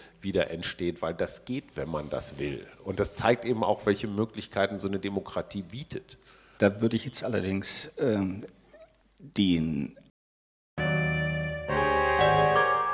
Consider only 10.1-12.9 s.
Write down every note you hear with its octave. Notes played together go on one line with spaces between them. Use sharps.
D#2 F#3 D5
D2 G4 G#4 C5 C#5 A#5
G#1 D5 E5 F#5
A#4 D6 G#6